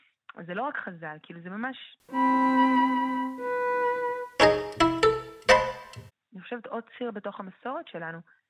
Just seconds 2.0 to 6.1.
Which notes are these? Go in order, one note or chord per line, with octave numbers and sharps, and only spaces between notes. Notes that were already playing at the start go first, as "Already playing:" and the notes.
C4 B5
B4
C#4 D#4 G#4 D#5
E4
A4
C5 D#5 F#5 A5 B5 C6